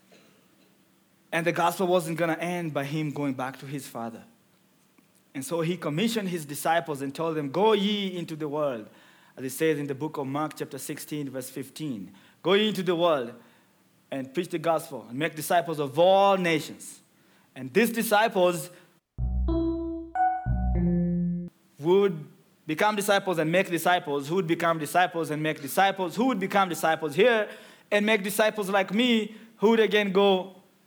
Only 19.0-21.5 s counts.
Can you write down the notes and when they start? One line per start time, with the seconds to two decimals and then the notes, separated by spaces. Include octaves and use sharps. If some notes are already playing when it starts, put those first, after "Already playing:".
19.19 B1
19.48 E4
20.15 F#5
20.46 B1
20.75 F3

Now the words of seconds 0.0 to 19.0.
And the gospel wasn't going to end by him going back to his Father. And so he commissioned his disciples and told them, Go ye into the world as it says in the book of Mark, chapter 16, verse 15. Go into the world and preach the gospel and make disciples of all nations. And these disciples